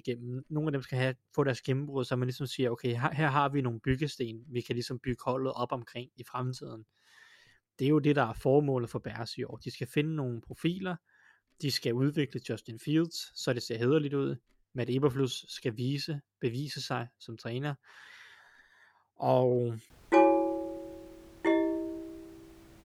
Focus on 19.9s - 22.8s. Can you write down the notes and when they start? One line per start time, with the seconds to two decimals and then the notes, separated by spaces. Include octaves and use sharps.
20.12 E4 F#4 G#4 C#5 G#5 D6
21.45 E4 G4 D#5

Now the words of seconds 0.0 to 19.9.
igennem. Nogle af dem skal have, få deres gennembrud, så man ligesom siger, okay, her, her har vi nogle byggesten, vi kan ligesom bygge holdet op omkring i fremtiden. Det er jo det, der er formålet for Bears i år. De skal finde nogle profiler, de skal udvikle Justin Fields, så det ser hederligt ud. Matt Eberflus skal vise, bevise sig som træner. Og